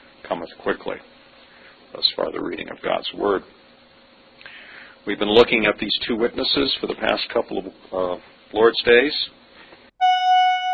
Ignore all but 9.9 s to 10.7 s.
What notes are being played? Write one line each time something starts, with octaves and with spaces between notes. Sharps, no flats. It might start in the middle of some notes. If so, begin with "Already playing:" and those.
F#5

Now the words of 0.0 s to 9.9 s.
cometh quickly. Thus far, the reading of God's Word. We've been looking at these two witnesses for the past couple of uh, Lord's days,